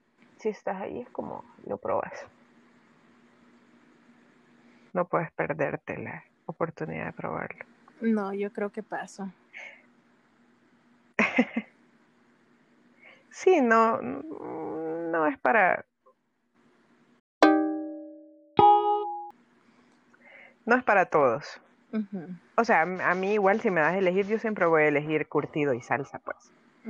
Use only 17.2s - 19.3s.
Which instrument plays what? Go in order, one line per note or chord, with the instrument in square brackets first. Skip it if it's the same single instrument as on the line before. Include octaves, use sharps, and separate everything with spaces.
[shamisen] D#4 G4 [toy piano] D5
[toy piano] F4 G#5 [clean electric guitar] G#4